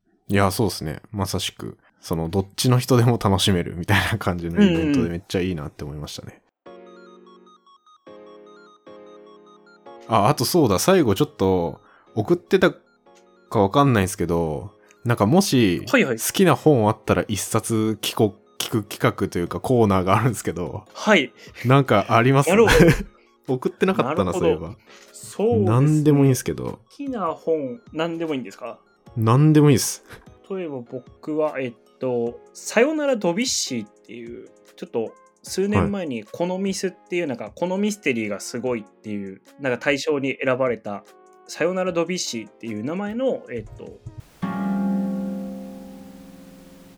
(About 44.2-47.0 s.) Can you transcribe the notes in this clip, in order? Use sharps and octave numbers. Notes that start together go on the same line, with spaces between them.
F3 G3 A3 A#3 C4 C#4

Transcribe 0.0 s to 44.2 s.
いや、そうですね。まさしく、その、どっちの人でも楽しめるみたいな感じのイベントでめっちゃいいなって思いましたね。あ、あとそうだ、最後ちょっと、送ってたかわかんないんですけど、なんかもし、はいはい好きな本あったら一冊聞こ、聞く企画というかコーナーがあるんですけど、はい。なんかあります？送ってなかったな、そういえば。そうです、ね。何でもいいんですけど、好きな本、何でもいいんですか？何でもいいです。例えば僕は、えっと、さよならドビッシーっていう、ちょっと数年前にこのミスっていう、なんかこのミステリーがすごいっていう、なんか対象に選ばれた、さよならドビッシーっていう名前の、えっと、